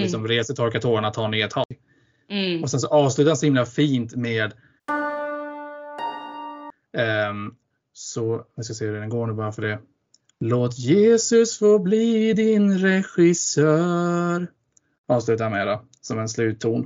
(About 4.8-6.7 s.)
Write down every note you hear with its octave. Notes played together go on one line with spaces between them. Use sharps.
D4
A#5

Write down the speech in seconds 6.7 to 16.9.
ehm, så, jag ska se hur den går nu bara för det. Låt Jesus få bli din regissör. Avslutar med då, som en slutton.